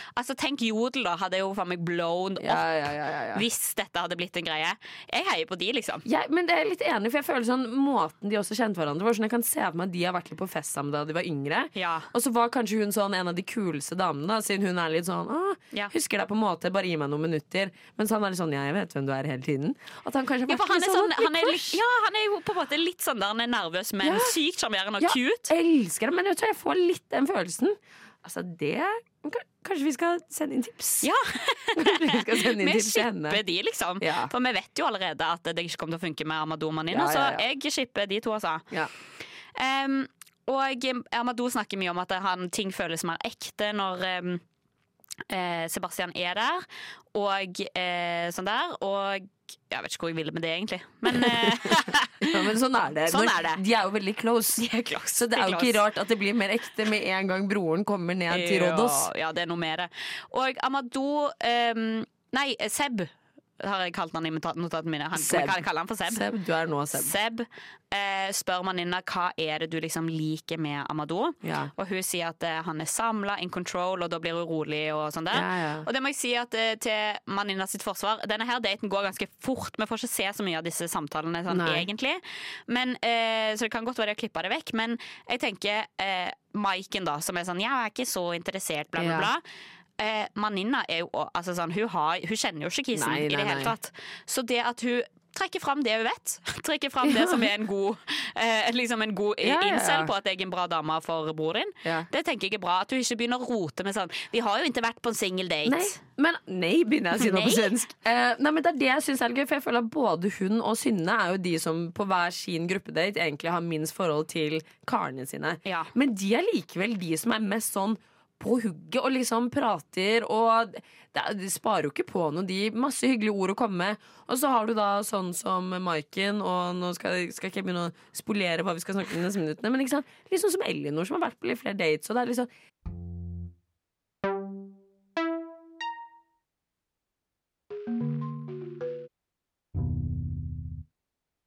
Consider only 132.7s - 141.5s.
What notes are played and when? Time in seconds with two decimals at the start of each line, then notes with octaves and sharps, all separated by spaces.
132.86 F2
134.24 G3
135.17 E4
135.81 A#5
137.70 G#4
137.87 A#3
138.01 D3
138.21 C6
138.48 F#4
138.61 F4
138.81 B4
139.75 F#1 D#2 B2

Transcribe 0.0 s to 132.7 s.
Altså, tenk Jodel, da. Hadde jo faen meg blown Ja, opp ja, ja, ja, ja. hvis dette hadde blitt en greie. Jeg heier på de, liksom. Jeg, men det er litt enig, for jeg føler sånn måten de også kjente hverandre var sånn Jeg kan se for meg at de har vært litt på fest sammen da de var yngre. Ja. Og så var kanskje hun sånn en av de kuleste damene, da, siden hun er litt sånn Ja. husker deg på en måte, bare gi meg noen minutter. Mens han er litt sånn Ja, jeg vet hvem du er hele tiden. At han kanskje har vært ja, han litt sånn, sånn, han, litt, ja, han er jo på en måte litt sånn der han er nervøs, men sykt sjarmerende og cute. Jeg elsker det, men jeg tror jeg får litt den følelsen. Altså, det Kanskje vi skal sende inn tips? Ja, vi shipper de, liksom. Ja. For vi vet jo allerede at det ikke kommer til å funke med Amadou Manino, Ja, ja, ja. så jeg shipper de to, altså. Ja. Um, og Amadou snakker mye om at han, ting føles mer ekte når um, Sebastian er der, og eh, sånn der. Og jeg vet ikke hvor jeg ville med det, egentlig. Men eh, ja, men sånn er det. Sånn Når- er det. De er jo veldig close. De er close, Så det er jo ikke rart at det blir mer ekte med en gang broren kommer ned til Rådås. Ja, ja, det er noe med det. Og Amadou um, Nei, Seb har jeg kalt han i notatene mine. Han, Seb. Jeg kalle han for Seb. Seb, du er nå Seb. Seb eh, spør Maninna hva er det du liksom liker med Amadou. Ja. Og hun sier at eh, han er samla, in control, og da blir hun rolig. Og sånn der Ja, ja. Og det må jeg si at eh, til Maninna sitt forsvar Denne her daten går ganske fort. Vi får ikke se så mye av disse samtalene sånn, egentlig. Men, eh, så det kan godt være har klippa det vekk. Men jeg tenker eh, Maiken, da, som er sånn Ja, jeg er ikke så interessert, bla, bla, bla. Eh, Maninna er jo altså sånn, hun, har, hun kjenner jo ikke kisen Nei, i det hele tatt. Så det at hun trekker fram det hun vet, trekker fram det som er en god, eh, liksom en god Ja, ja, incel på at jeg er en bra dame for bror din, det tenker jeg er bra. At hun ikke begynner å rote med sånn Vi har jo ikke vært på en single date. Nei, men nei, begynner jeg å si noe på svensk. Eh, nei, men Det er det jeg syns er gøy, for jeg føler at både hun og Synne er jo de som på hver sin gruppedate egentlig har minst forhold til karene sine. Ja. Men de er likevel de som er mest sånn på hugget og liksom prater og det, De sparer jo ikke på noe, de. Masse hyggelige ord å komme med. Og så har du da sånn som Maiken, og nå skal, skal ikke jeg begynne å spolere hva vi skal snakke om de neste minuttene, men liksom, liksom som Elinor, som har vært på litt flere dates, og det er liksom,